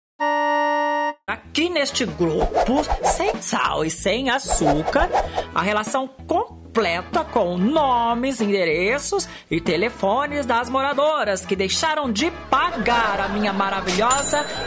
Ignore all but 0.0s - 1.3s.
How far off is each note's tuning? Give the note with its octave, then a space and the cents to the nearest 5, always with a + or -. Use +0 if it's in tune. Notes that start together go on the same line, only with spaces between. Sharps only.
D4 -5 A#5 +0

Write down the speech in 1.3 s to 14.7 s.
aqui neste grupo, sem sal e sem açúcar, a relação completa completa com nomes, endereços e telefones das moradoras que deixaram de pagar a minha maravilhosa